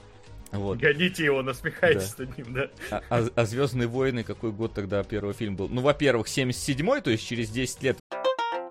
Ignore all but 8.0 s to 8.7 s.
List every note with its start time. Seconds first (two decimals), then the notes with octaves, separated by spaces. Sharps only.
8.12 C3 G3
8.25 C5
8.39 A#4
8.52 F3 C4